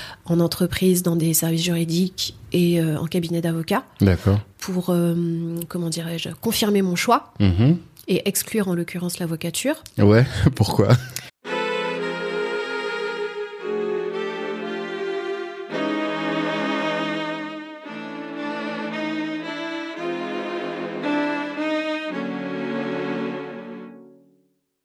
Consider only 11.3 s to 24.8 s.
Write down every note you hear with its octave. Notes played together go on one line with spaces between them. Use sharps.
F3 G#3 C4 A4 B4
G#4 A#4
F3 A3 D4 F#4 G#4
G4 A4
F4 G4
E3 G#3 C#4 D#4
E3 A3 C#4 D4
D4
D#4
D4 E4
E3 G#3 C4 D#4 F4
D4 E4
D#4
D3 F#3 A#3 C#4